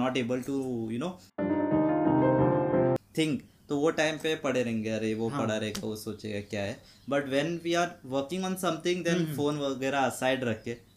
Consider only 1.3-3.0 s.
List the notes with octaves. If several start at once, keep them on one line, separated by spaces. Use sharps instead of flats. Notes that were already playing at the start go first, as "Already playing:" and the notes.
G2 F3 D4
D#4
D4
D#2 D#3 D#4
F4
C2 C3 D#3 D#4
C5
D#2 D3 F3
C3 F3 C5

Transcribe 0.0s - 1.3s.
not able to you know